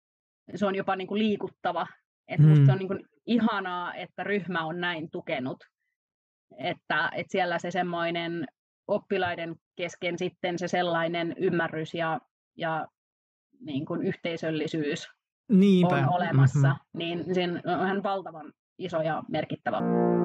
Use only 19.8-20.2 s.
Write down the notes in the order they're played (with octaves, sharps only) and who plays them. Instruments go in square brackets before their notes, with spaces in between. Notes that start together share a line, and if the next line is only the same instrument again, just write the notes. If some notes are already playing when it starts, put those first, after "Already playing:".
Already playing: [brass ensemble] A#1 A#2 F3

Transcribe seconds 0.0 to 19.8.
se on jopa niin kuin liikuttava, että mm. musta se on niin kuin ihanaa, että ryhmä on näin tukenut, että, että siellä se semmoinen oppilaiden kesken sitten se sellainen ymmärrys ja, ja niin kuin yhteisöllisyys Niinpä. on olemassa, mm-hmm. niin se on ihan valtavan iso ja merkittävä